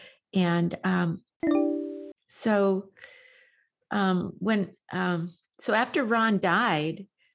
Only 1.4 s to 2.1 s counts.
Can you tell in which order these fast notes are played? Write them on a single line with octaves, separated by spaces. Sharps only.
E4 D4 D5 G4